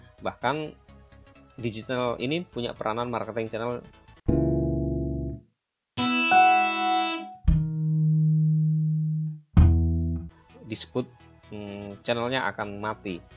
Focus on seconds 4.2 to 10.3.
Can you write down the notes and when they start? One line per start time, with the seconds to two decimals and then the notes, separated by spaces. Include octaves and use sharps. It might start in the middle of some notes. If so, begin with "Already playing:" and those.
4.28 C#2 A#2 C#3 E3
5.98 B3 E4
6.31 G#3 F#4 F#5
7.48 D#3
9.57 E2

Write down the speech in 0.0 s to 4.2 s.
Bahkan digital ini punya peranan marketing channel